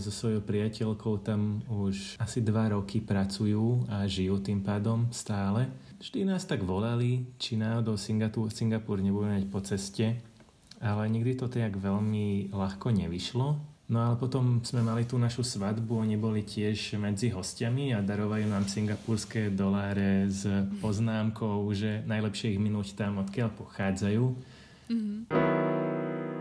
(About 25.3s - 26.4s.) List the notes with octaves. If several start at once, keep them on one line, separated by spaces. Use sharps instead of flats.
D#3 F#3 B3 E4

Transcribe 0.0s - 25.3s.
so svojou priateľkou tam už asi dva roky pracujú a žijú tým pádom stále. Vždy nás tak volali, či náhodou Singapur, Singapur nebudeme mať po ceste, ale nikdy to tak veľmi ľahko nevyšlo. No ale potom sme mali tú našu svadbu, oni boli tiež medzi hostiami a darovajú nám singapurské doláre s poznámkou, že najlepšie ich minúť tam, odkiaľ pochádzajú Mm-hmm.